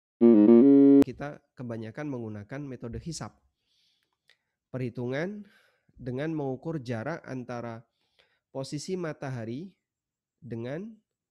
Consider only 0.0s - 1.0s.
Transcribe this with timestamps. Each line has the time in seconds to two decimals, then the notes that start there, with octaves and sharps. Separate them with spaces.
0.21 A#2
0.34 G#2
0.47 A#2
0.62 C#3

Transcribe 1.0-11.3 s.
kita kebanyakan menggunakan metode hisap. Perhitungan dengan mengukur jarak antara posisi matahari dengan